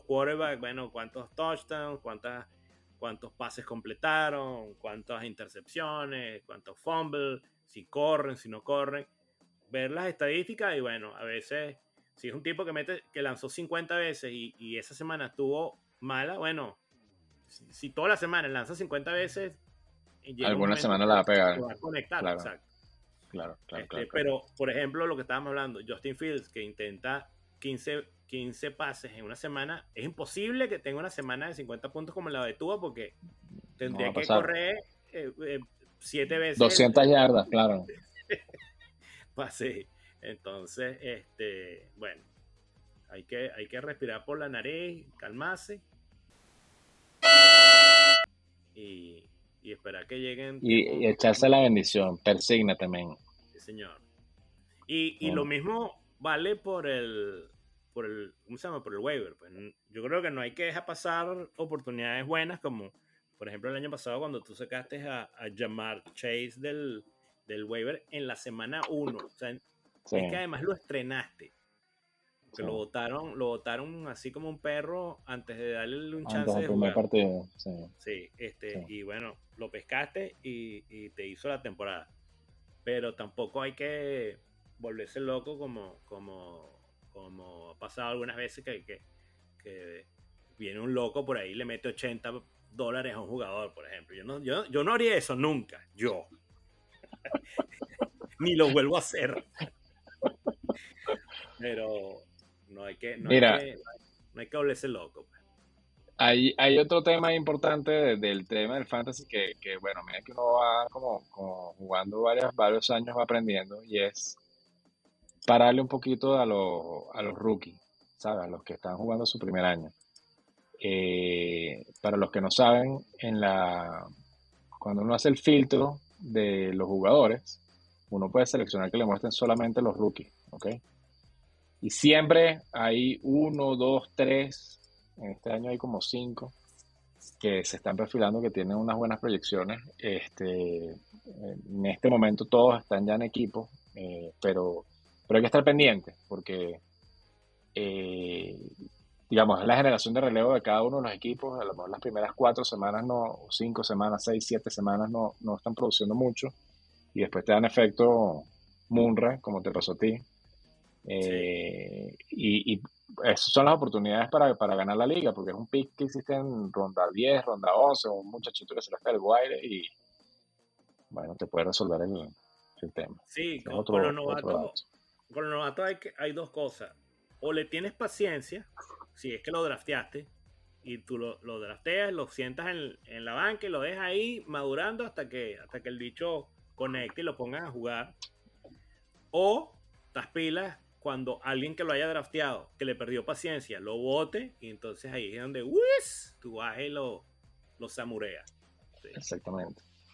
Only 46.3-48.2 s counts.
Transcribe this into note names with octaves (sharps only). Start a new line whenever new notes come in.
E5 F#6